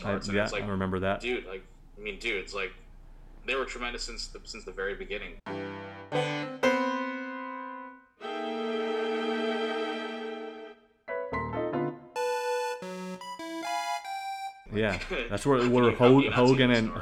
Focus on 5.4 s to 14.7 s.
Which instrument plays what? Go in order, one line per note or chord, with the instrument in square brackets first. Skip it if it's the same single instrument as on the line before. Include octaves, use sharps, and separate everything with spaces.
[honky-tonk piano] G2 E3 G4
[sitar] D3 B3 [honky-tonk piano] C5 G5
[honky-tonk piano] C4
[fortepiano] B3 C4 C5
[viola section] A#3 D#4 G#4 A4 E5 G5
[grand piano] B4 C#5 E5 B6
D#1 A#3 A#5 C6 B6
D#4 F4 A4
D3 B3 D#4 F4 A4
[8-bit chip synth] B4 A5
F#3
B5
E4
F5 G#5 B5
G5